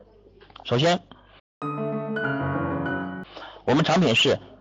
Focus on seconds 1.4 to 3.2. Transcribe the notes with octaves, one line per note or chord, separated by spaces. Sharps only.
D3 D#6
A3
A3
A3
F#6
C#3 F6
F#1
E2
C#3
F#3 F#6